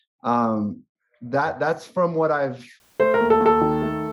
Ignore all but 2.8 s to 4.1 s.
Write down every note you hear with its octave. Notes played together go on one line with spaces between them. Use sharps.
A3 C5
A#4
D#2
A4
D#2
A4
D#3
A3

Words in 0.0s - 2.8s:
Um, that that's from what I've